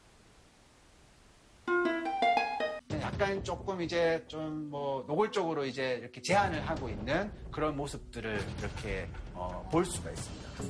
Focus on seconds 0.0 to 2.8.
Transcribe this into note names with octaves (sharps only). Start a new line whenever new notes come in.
F4
E4
G5
F5
G#5
D#5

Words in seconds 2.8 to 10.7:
약간 조금 이제 좀 뭐 노골적으로 이제 이렇게 제한을 하고 있는 그런 모습들을 이렇게 어, 볼 수가 있습니다.